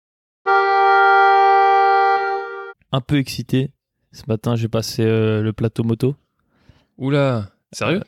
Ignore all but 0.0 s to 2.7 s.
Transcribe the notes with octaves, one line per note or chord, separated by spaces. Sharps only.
G4 A#4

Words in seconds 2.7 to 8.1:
un peu excité. Ce matin, j'ai passé euh, le plateau moto. Oula Sérieux Ouais.